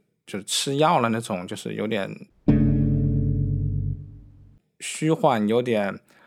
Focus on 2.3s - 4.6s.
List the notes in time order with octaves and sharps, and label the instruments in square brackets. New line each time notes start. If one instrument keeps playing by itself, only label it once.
[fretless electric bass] G1 C#3 A3 D4